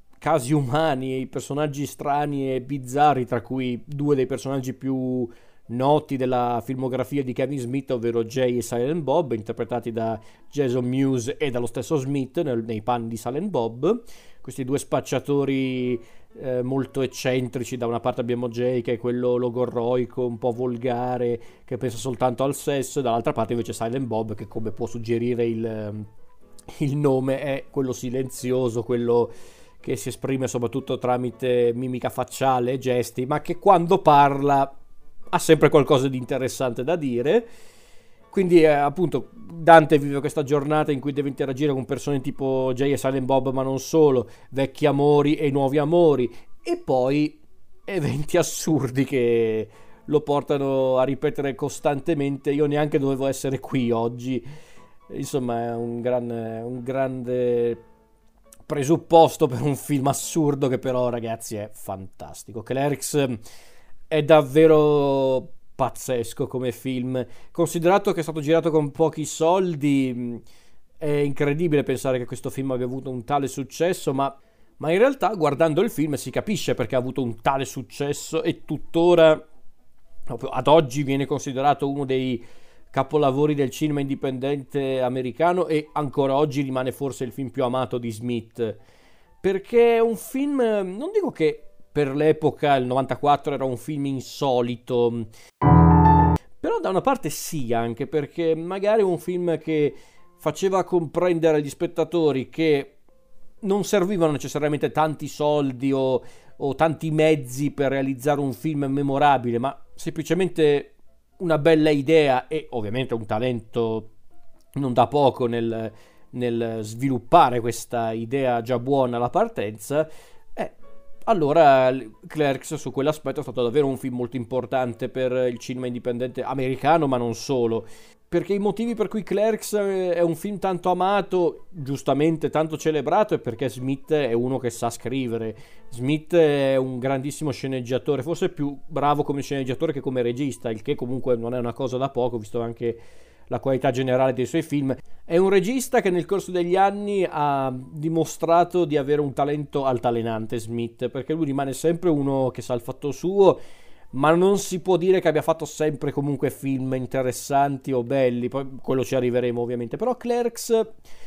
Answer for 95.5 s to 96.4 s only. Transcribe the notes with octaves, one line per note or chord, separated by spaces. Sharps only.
E1 E2 D3 B5
A5
A5
A5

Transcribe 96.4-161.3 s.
però da una parte sì, anche perché magari un film che faceva comprendere agli spettatori che non servivano necessariamente tanti soldi o, o tanti mezzi per realizzare un film memorabile, ma semplicemente una bella idea e ovviamente un talento non da poco nel, nel sviluppare questa idea già buona alla partenza, allora Clerks su quell'aspetto è stato davvero un film molto importante per il cinema indipendente americano, ma non solo. Perché i motivi per cui Clerks è un film tanto amato, giustamente tanto celebrato, è perché Smith è uno che sa scrivere. Smith è un grandissimo sceneggiatore, forse più bravo come sceneggiatore che come regista, il che comunque non è una cosa da poco, visto anche la qualità generale dei suoi film. È un regista che nel corso degli anni ha dimostrato di avere un talento altalenante, Smith, perché lui rimane sempre uno che sa il fatto suo, ma non si può dire che abbia fatto sempre comunque film interessanti o belli, poi quello ci arriveremo ovviamente, però Clerks